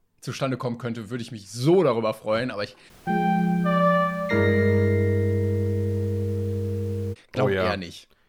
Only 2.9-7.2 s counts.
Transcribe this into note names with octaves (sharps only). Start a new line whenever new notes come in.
F3 G#3 G5
D5
G2 G#3 E4 A#4 A#6 C7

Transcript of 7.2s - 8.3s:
glaube oh, ja. eher nicht.